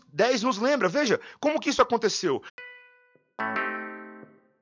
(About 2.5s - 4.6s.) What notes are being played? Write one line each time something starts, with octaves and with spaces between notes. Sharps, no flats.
B4
A2 E3 A3 C#4
A3 C4 D#4 G4